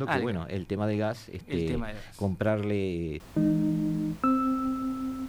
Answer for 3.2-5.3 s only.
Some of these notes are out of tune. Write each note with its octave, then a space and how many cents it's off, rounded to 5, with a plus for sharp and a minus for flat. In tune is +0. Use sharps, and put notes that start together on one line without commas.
E3 +0 G#3 +25 D#4 -20
C4 +0 E6 +0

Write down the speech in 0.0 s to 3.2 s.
que, bueno, el tema de gas, este, comprarle,